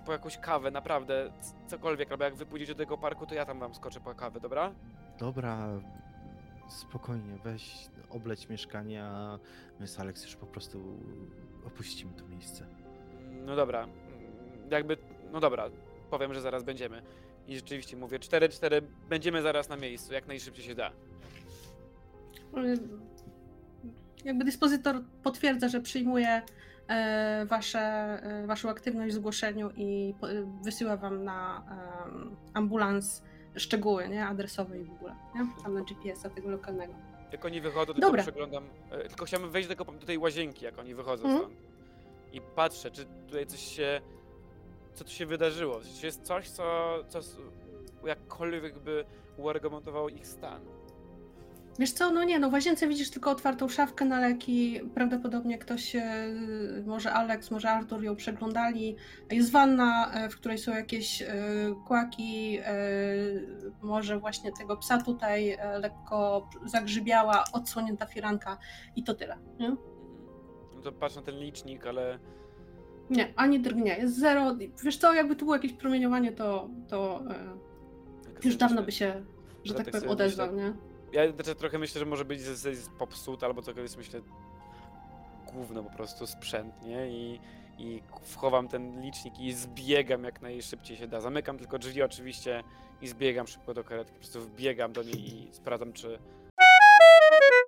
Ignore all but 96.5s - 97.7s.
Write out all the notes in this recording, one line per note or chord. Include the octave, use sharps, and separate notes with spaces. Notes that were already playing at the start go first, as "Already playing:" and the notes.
F#5
G#5
E5
D#5
D#5
C#5
B4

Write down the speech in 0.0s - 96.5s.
po jakąś kawę, naprawdę, cokolwiek, albo jak wy pójdziecie do tego parku, to ja tam wam skoczę po kawę, dobra? Dobra, spokojnie, weź, obleć mieszkanie, a my z Alex już po prostu opuścimy to miejsce. No dobra, jakby, no dobra, powiem, że zaraz będziemy. I rzeczywiście mówię, 4-4, będziemy zaraz na miejscu, jak najszybciej się da. Jakby dyspozytor potwierdza, że przyjmuje e, wasze, e, waszą aktywność w zgłoszeniu i y, wysyła wam na ambulans szczegóły, nie? Adresowe i w ogóle, nie? Tam na GPS-a tego lokalnego. Jak oni wychodzą, tylko Dobra. przeglądam, e, tylko chciałbym wejść do, do tej łazienki, jak oni wychodzą Mhm. stąd. I patrzę, czy tutaj coś się, co tu się wydarzyło, czy jest coś, co, co jakkolwiek by uargumentowało ich stan. Wiesz co, no nie, no w łazience widzisz tylko otwartą szafkę na leki, prawdopodobnie ktoś, e, może Alex, może Artur ją przeglądali. Jest wanna, e, w której są jakieś e, kłaki, może właśnie tego psa tutaj lekko zagrzybiała, odsłonięta firanka i to tyle. Nie, Mhm. No to patrzę na ten licznik, ale nie ani drgnie, jest zero. Wiesz co, jakby tu było jakieś promieniowanie, to, to e, tak już dawno by się, że tak tak powiem, odezwał, nie? Ja znaczy, trochę myślę, że może być z, z, z popsut albo cokolwiek, myślę, gówno po prostu sprzęt, nie? I, I wchowam ten licznik i zbiegam jak najszybciej się da. Zamykam tylko drzwi oczywiście i zbiegam szybko do karetki. Po prostu wbiegam do niej i sprawdzam, czy